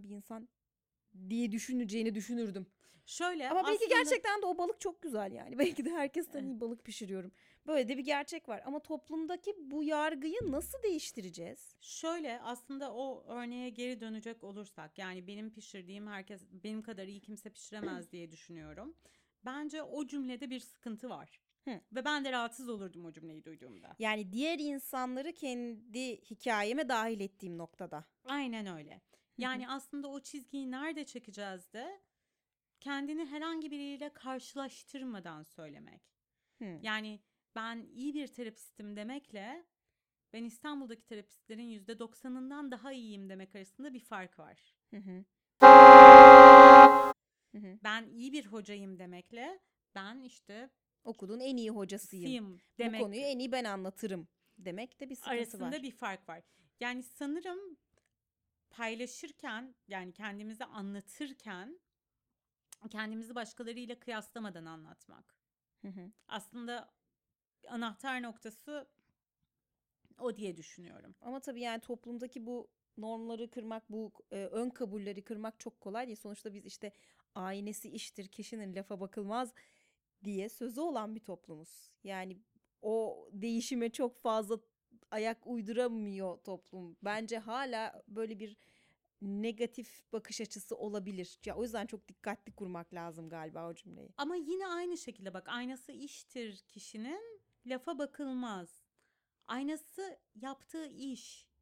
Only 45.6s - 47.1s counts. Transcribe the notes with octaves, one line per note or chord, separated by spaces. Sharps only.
C4 C#4 G#4 C5